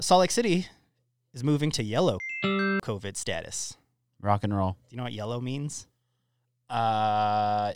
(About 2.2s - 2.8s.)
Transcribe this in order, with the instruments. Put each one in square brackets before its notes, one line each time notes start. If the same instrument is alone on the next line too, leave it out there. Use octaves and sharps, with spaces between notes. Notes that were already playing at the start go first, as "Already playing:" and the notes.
Already playing: [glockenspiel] C7
E7
[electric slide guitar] G3 [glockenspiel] E6
[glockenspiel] G6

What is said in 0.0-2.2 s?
Salt Lake City is moving to yellow